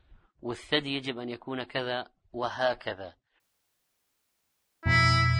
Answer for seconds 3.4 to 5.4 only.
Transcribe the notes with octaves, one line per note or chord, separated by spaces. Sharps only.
F2 B2 E4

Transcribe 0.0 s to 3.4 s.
والثدي يجب أن يكون كذا وهكذا.